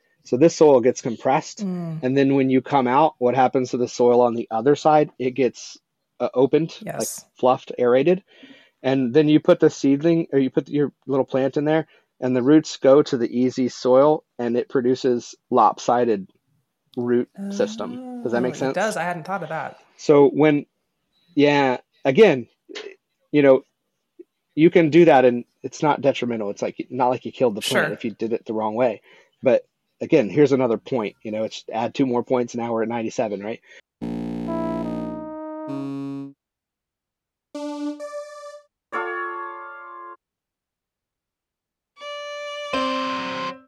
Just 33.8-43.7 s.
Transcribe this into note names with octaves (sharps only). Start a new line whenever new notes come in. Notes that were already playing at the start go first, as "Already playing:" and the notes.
A#1
E4
D#4
C#3
D4
D5
F4 A4 C#5 D5
D5
F#3 C4 C5